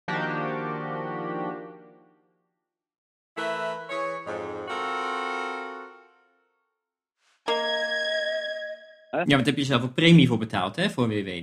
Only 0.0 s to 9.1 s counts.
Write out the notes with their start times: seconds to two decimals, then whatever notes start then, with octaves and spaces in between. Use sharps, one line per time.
0.08 D#3 F3 A#3 D4 F#4 G4
3.37 E3 A3 E4 A#4 B4
3.88 E3 G#4 C#5
4.25 F2 G#2
4.68 C4 F4 F#4 A4 A#4
7.48 A#3 D#5 G#6